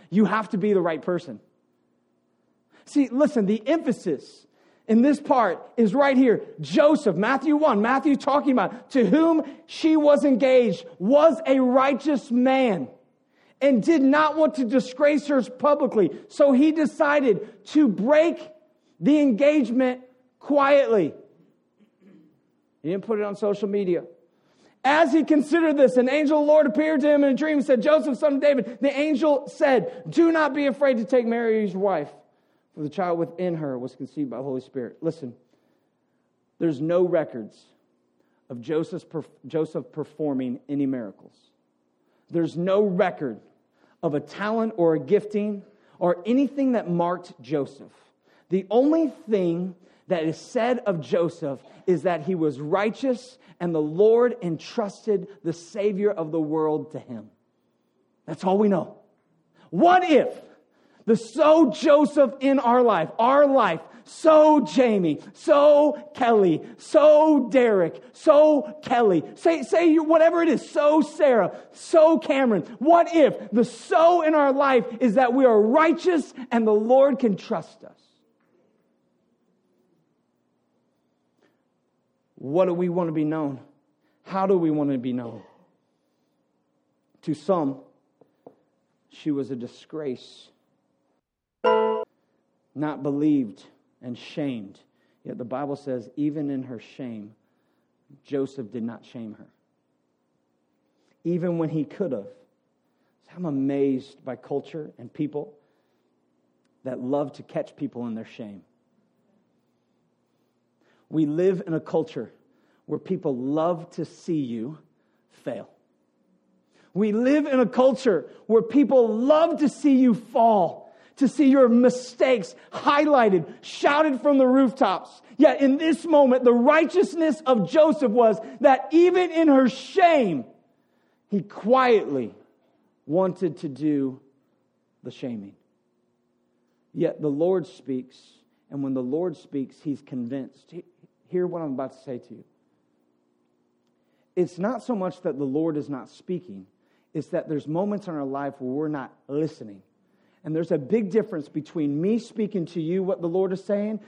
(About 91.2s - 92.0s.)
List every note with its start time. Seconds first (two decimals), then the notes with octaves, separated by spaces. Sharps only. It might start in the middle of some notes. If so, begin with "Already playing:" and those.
91.65 A3 B4 B5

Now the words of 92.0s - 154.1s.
not believed and shamed. Yet the Bible says, even in her shame, Joseph did not shame her. Even when he could have. I'm amazed by culture and people that love to catch people in their shame. We live in a culture where people love to see you fail. We live in a culture where people love to see you fall, to see your mistakes highlighted, shouted from the rooftops. Yet in this moment, the righteousness of Joseph was that even in her shame, he quietly wanted to do the shaming. Yet the Lord speaks, and when the Lord speaks, he's convinced. Hear what I'm about to say to you it's not so much that the Lord is not speaking, it's that there's moments in our life where we're not listening. And there's a big difference between me speaking to you what the Lord is saying